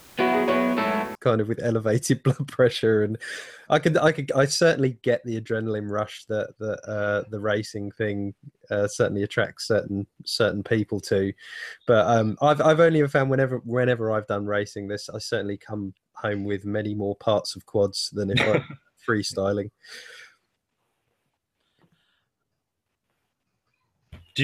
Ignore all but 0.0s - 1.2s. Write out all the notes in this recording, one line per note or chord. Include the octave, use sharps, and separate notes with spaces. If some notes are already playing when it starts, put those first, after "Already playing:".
F#3 B3 E4 F#4
G#4
F#3 B3 E4 C#5
G#2 F#3 A3 E4 A4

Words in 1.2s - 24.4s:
kind of with elevated blood pressure, and I could I could I certainly get the adrenaline rush that that uh, the racing thing uh, certainly attracts certain certain people to. But um, I've I've only found whenever whenever I've done racing this, I certainly come home with many more parts of quads than if I'm freestyling. Do